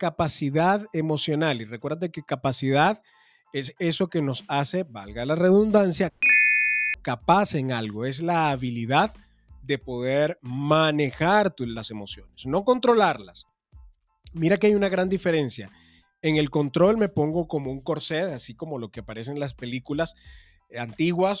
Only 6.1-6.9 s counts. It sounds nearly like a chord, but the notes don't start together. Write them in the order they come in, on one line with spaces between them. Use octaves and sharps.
D#7 C#7 A6 C7